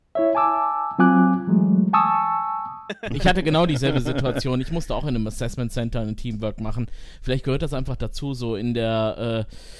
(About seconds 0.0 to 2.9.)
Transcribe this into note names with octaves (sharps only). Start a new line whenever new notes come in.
E4 C#5 E5
G#5 A5 D6 E6
F#3 C4 F4 G#5 D6 F#6
E3 F#3 G#3 A3
G#5 A5 C#6 D#6 E6